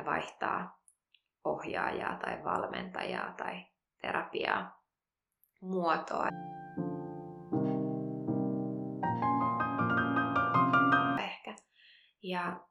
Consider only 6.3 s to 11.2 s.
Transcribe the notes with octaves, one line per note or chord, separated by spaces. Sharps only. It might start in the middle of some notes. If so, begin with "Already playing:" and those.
Already playing: D3 F3 G5
D3 F3
C3 D#3 G3
C3 D#3 G3
A#2 F3 G5 A#5
G#5 C6
C6 D#6
D#6 G6
A#2 F3 D6 F6
F6
D#6 G6
D#6 G6
D6 F6
C3 F3 C6 D#6
D6 F6
D#6 G6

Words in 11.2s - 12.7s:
ehkä. Ja